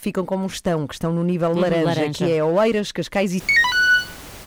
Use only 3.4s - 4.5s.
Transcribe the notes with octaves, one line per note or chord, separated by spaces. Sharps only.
C#7
A#6
B5
F#6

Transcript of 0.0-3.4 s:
ficam como estão, que estão no nível uhum, laranja, laranja, que é Oeiras, Cascais e